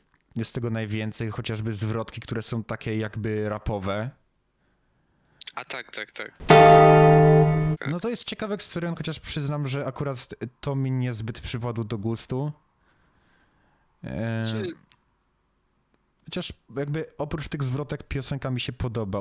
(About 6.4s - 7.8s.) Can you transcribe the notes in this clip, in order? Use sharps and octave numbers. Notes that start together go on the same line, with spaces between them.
D#3 G4 A4 D#5 F5